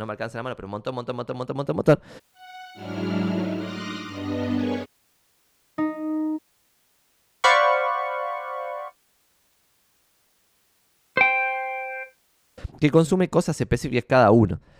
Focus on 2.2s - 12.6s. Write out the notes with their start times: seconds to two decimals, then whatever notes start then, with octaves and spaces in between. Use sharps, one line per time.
2.32 F#5
2.73 G#2 F#3 G#3 D4 E4 F6
3.25 F#3 A3 D#4
3.55 C6 D6 D#6 F6 F#6 A#6
4.06 G2 B3 D4 D#5
4.53 G#4 A#4 B4 C#5 G#5 C#6
5.78 D#4
7.44 C5 D5 F5 F#5 B5 C#6
11.17 C5 G5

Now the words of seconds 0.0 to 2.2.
no me alcanza la mano, pero un montón, montón, montón, montón, montón, montón,